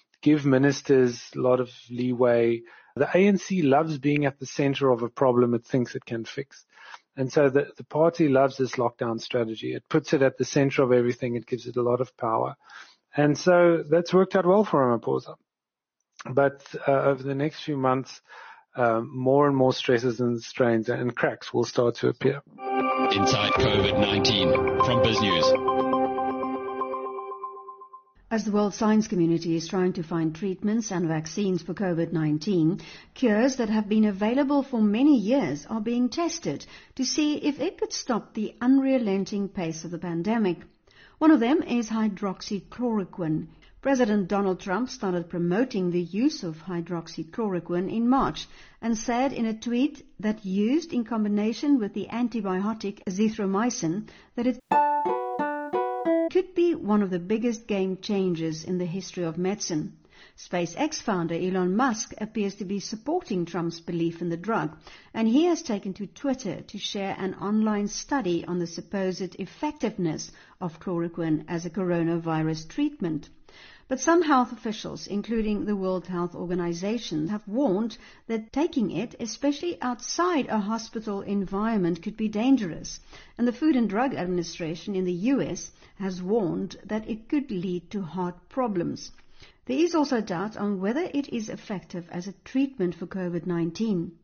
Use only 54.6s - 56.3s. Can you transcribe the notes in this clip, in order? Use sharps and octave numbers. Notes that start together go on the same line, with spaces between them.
D4 A5
F#4 B4
D4
F#4 B4
E4